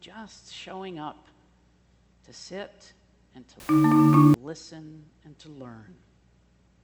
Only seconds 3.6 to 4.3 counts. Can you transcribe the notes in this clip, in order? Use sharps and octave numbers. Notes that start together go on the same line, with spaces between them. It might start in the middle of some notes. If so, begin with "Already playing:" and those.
D3 D#4
A#3
D#4
D3
D3 D4 E4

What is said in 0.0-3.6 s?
just showing up to sit and to